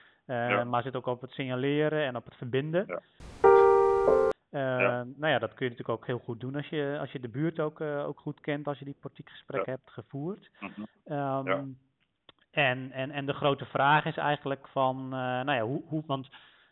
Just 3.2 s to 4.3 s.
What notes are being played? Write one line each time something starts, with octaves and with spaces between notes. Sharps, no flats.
G4 A#4
A4 C5